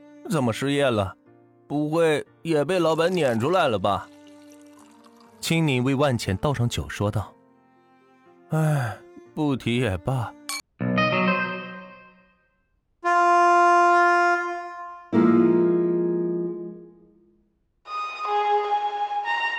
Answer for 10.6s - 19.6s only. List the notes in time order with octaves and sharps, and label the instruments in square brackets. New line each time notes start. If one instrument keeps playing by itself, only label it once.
[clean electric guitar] B1
D#5
F#3
C5
[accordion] F4
[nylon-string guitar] F3 G#3 A#3 E4
[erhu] D#6
G#4
G#5
A#5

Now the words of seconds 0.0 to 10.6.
怎么失业了？不会也被老板撵出来了吧？”青柠为万钱倒上酒，说道：“哎，不提也罢，